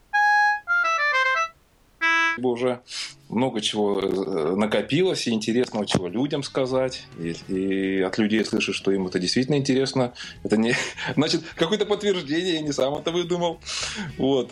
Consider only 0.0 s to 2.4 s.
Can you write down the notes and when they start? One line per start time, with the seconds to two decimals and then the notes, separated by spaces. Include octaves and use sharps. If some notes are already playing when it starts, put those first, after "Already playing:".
0.14 G#5
0.69 F5
0.84 E5
0.98 D5
1.13 C5
1.24 C5
1.36 E5
2.02 E4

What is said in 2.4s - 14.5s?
бы уже много чего э, накопилось и интересного, чего людям сказать. И, и от людей слышишь, что им это действительно интересно. Это не значит какое-то подтверждение, я не сам это выдумал. Вот.